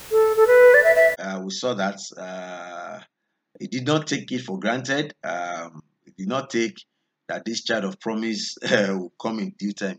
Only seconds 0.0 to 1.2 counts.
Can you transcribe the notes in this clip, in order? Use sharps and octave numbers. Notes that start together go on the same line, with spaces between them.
A4
A4
B4
D5
E5
E5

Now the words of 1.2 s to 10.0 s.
Uh, we saw that uh he did not take it for granted. Um, he did not take that this child of promise uh, will come in due time.